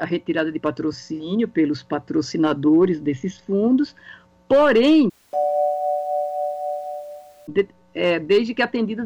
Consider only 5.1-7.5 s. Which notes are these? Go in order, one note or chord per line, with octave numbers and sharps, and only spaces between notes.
D5 F#5